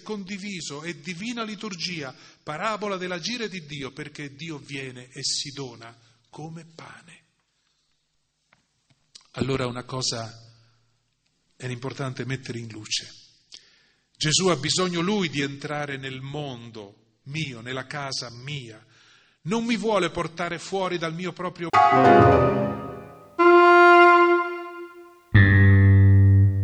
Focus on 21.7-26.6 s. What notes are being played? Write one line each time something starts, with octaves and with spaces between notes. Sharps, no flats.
F5 F#5 G#5 C#6 D#6 B6
C3 C4
G#3 C#4 F4 B4
E1 C3 G#3 D#6
D5
F4
G2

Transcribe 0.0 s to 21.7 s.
condiviso, è divina liturgia, parabola dell'agire di Dio perché Dio viene e si dona come pane. Allora una cosa era importante mettere in luce. Gesù ha bisogno lui di entrare nel mondo mio, nella casa mia. Non mi vuole portare fuori dal mio proprio